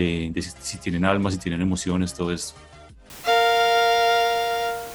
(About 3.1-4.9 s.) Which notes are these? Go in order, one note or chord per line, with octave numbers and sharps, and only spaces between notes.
A#4 F5